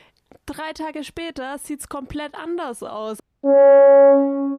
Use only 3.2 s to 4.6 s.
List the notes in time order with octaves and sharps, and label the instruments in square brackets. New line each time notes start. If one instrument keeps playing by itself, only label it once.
[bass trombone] C#4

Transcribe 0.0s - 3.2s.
drei Tage später sieht's komplett anders aus.